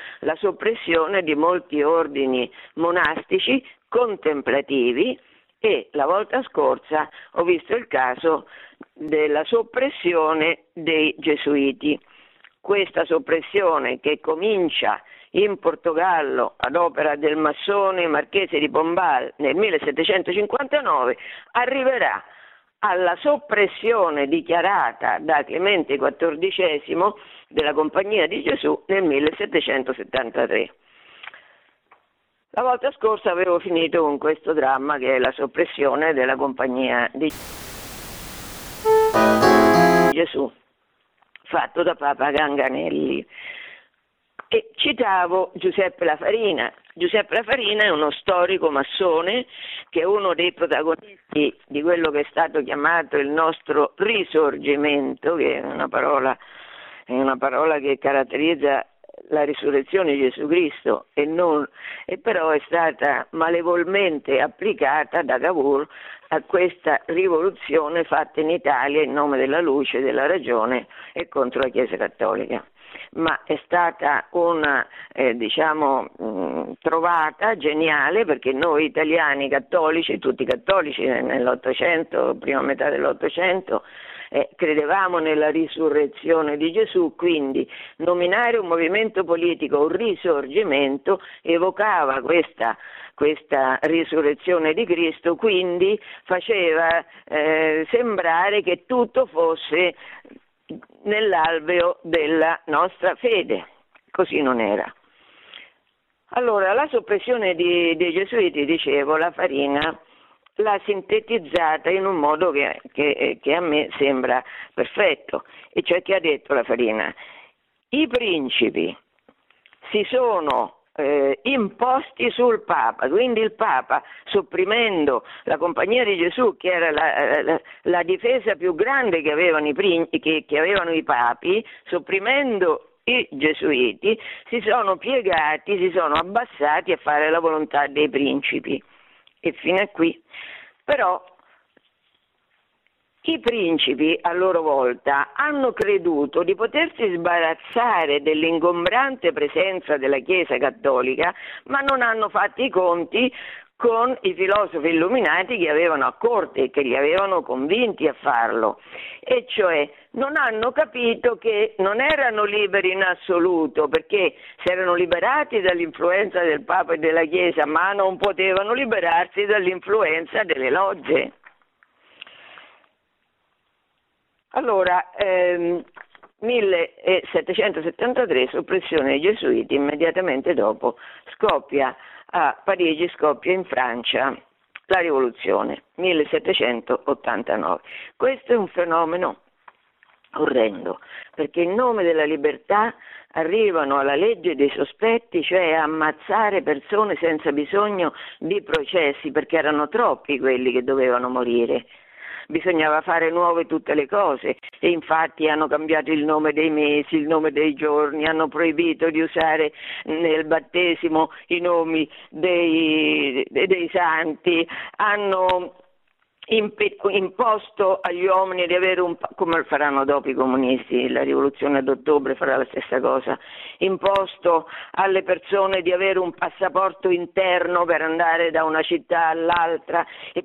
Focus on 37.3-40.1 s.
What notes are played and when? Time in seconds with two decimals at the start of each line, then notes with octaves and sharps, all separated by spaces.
38.85 A4
39.14 A2 G4 B4 D#5
39.41 A2 C4 E4 F#4 G#4
39.74 F3